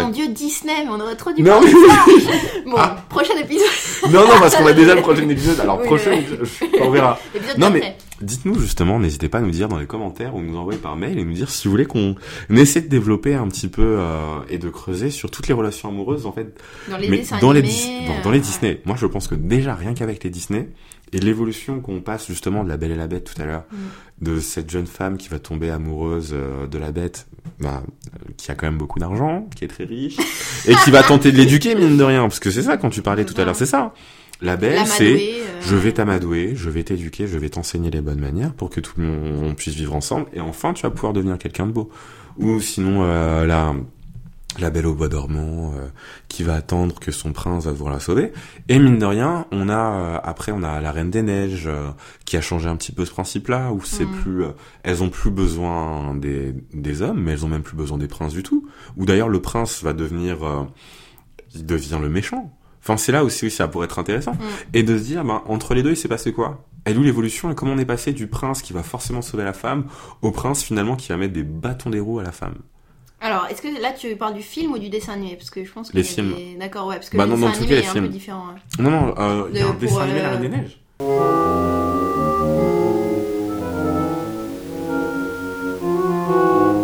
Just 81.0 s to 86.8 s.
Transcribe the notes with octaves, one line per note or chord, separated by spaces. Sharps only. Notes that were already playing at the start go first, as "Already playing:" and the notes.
Already playing: C#3
G#4
E3 G4
F2
E3
F#2
D#2
D#2
F3 G#4
A2
G#2
G#2
F2 A4
B4
D#3 A#4
A4
E3 A4
A2
F#2
E3
F#2 A#4
F#2
F#2
F#2
F3 F4
F#4
F3 F4
E3 F#4
G#2